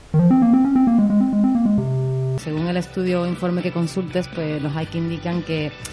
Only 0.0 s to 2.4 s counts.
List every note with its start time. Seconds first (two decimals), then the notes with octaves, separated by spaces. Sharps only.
0.14 D#3
0.19 F3
0.30 C4
0.42 A#3
0.53 C4
0.65 C#4
0.76 C4
0.87 A#3
0.98 G#3
1.10 G#3
1.20 C4
1.33 G#3
1.44 C4
1.55 A#3
1.65 G#3
1.78 C3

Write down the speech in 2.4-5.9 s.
Según el estudio o informe que consultes, pues los hay que indican que